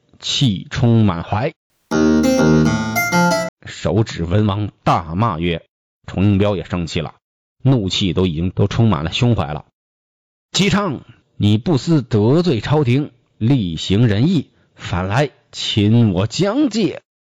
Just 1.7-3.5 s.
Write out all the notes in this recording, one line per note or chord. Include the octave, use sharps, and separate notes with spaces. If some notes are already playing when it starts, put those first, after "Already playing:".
D#2
C4
D#2
A2
F5
F3
E4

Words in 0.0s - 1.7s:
气冲满怀，